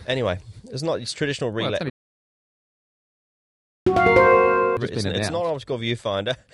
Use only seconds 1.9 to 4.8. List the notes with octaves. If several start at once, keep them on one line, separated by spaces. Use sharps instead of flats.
F#4
F5
A#4
C5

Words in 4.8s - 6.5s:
only it's, it's not an optical viewfinder.